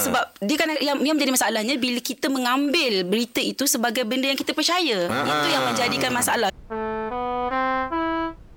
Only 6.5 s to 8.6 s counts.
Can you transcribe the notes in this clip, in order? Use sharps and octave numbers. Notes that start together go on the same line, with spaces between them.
A3
B3
C4
E4